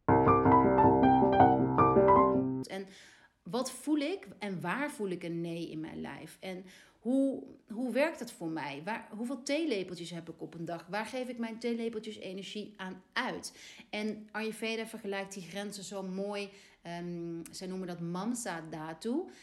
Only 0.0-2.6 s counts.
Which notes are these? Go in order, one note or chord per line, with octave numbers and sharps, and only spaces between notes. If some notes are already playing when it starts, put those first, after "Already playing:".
C2
C2 D6
C2
B5
G3
A5
C2
C3 G5
G3
G5
C2 F#5
C3
C2 D6
G3
B5
C3 C6
C3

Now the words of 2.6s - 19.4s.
En wat voel ik en waar voel ik een nee in mijn lijf? En hoe, hoe werkt dat voor mij? Waar, hoeveel theelepeltjes heb ik op een dag? Waar geef ik mijn theelepeltjes energie aan uit? En Ayurveda vergelijkt die grenzen zo mooi. Um, zij noemen dat Mamsa Dhatu.